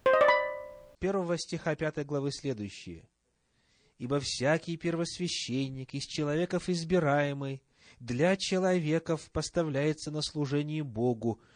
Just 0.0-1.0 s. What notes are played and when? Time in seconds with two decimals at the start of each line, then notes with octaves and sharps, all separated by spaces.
0.06 C5
0.13 D#5
0.21 D5
0.28 B5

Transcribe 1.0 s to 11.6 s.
первого стиха пятой главы следующее. Ибо всякий первосвященник из человеков избираемый для человеков поставляется на служение Богу,